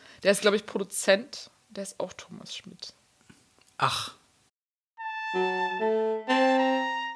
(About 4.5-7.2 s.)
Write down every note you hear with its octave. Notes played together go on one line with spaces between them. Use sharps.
A5
F#3
A3
C4 A5
A#5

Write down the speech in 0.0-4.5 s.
der ist, glaube ich, Produzent, der ist auch Thomas Schmidt. Ach.